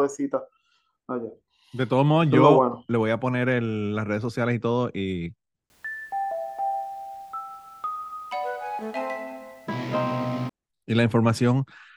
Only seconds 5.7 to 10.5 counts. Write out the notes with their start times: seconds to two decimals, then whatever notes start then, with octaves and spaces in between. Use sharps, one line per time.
5.84 A6
6.12 G5
6.31 E5
6.59 G5
7.33 E6
7.84 D#6
8.31 D5 F#5 B5
8.44 B4
8.60 G#5
8.80 A3
8.94 C4 E5 G#5 A5
9.10 B6
9.68 C2 B2 E4
9.91 C4 D#4 F5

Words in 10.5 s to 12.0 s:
y la información